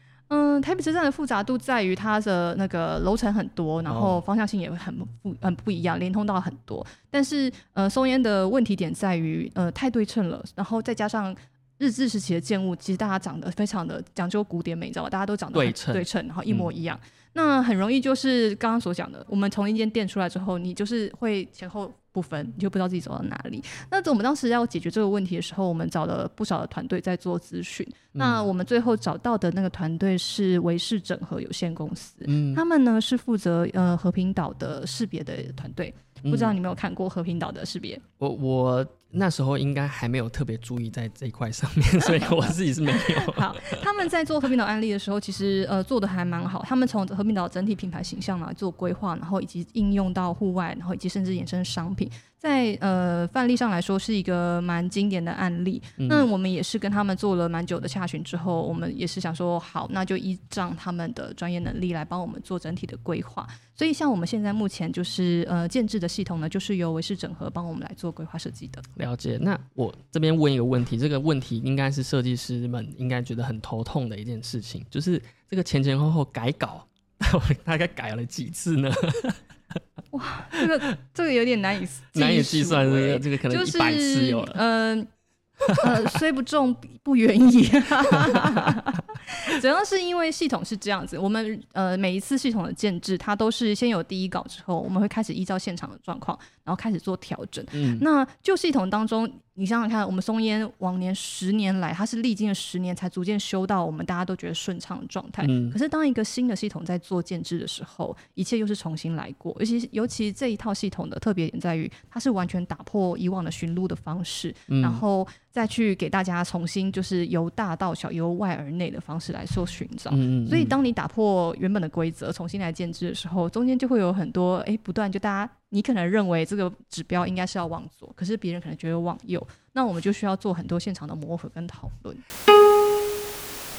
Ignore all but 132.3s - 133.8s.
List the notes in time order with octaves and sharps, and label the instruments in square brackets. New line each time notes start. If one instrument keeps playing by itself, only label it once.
[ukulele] G#4